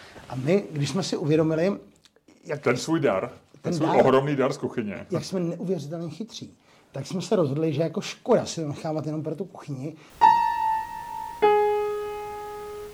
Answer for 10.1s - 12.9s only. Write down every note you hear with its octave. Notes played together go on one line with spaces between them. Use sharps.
A5 A#5
G#4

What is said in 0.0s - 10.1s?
A my, když jsme si uvědomili, jak... Ten svůj dar, ten, ten svůj dar, ohromný dar z kuchyně. Jak jsme neuvěřitelně chytří, tak jsme se rozhodli, že jako škoda si to nechávat jenom pro tu kuchyni